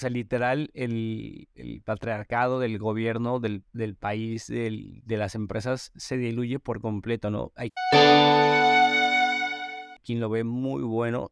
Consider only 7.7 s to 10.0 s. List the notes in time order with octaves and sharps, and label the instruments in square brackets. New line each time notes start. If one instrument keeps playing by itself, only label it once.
[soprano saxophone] F#5
[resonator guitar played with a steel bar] D3 B3 [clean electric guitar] A4 D5 A5